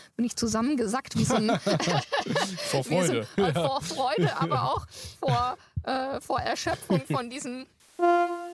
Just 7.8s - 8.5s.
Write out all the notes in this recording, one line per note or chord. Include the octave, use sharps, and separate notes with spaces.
F4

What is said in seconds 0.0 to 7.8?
bin ich zusammengesackt wie so ein vor Freude. So, äh, vor Freude, aber auch vor, äh, vor Erschöpfung von diesen